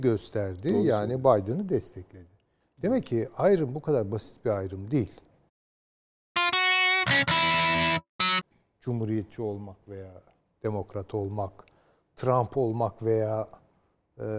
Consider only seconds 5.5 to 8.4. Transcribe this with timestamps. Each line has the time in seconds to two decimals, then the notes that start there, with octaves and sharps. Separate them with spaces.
6.36 F4
6.53 F#4
7.07 B1 C#4
7.28 E2 E4
8.20 F#3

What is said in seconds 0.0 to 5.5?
gösterdi. Doğru yani Biden'ı destekledi. Demek ki ayrım bu kadar basit bir ayrım değil.